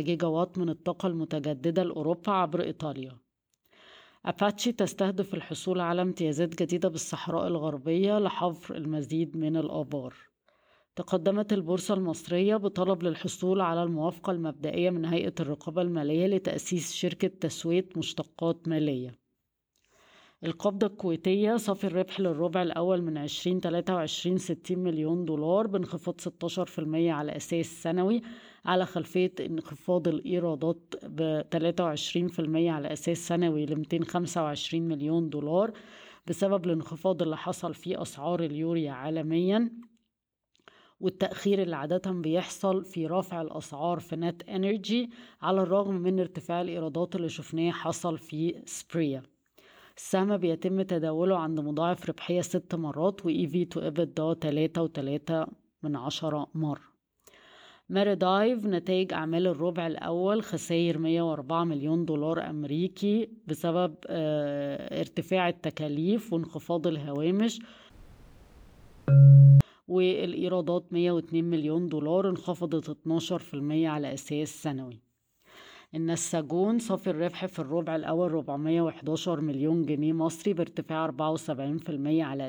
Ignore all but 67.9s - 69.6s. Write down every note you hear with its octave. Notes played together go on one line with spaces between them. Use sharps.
C#3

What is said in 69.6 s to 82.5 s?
والإيرادات 102 مليون دولار انخفضت 12% على أساس سنوي. النساجون صافي الربح في الربع الأول 411 مليون جنيه مصري بارتفاع 74% على